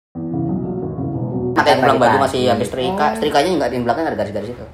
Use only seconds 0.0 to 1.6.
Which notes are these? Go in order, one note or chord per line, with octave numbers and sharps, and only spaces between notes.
E2
C#3 E3
B1
A#2 F#3
D#2
C#3 E3
E1
B2 F#3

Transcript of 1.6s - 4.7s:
Makanya pulang baju masih habis setrika. Setrikanya nggak di belakang ada garis-garis itu.